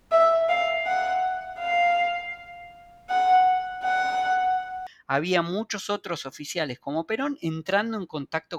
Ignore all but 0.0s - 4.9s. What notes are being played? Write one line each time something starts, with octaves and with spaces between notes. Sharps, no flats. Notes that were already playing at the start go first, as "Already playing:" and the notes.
E5
F5
F#5
F5
F#5
F#5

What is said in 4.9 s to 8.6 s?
había muchos otros oficiales como Perón entrando en contacto